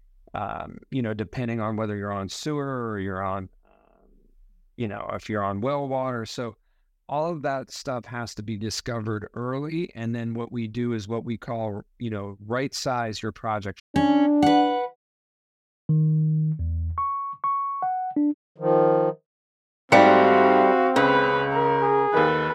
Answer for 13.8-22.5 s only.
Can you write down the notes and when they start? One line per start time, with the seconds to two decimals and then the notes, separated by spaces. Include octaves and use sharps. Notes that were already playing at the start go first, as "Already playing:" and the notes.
13.96 C#4 D4
14.42 B4 F#5
15.89 D#3
16.59 E2
16.98 C#6
17.44 C#6
17.82 F#5
18.16 D4
18.58 D#3 F3
19.92 G#2 G3 A3 C4 F#4 F5 C#7
20.96 C#2 C#3 B4
21.52 A#4
21.82 G#4
22.14 D#2 D#3 A4 B4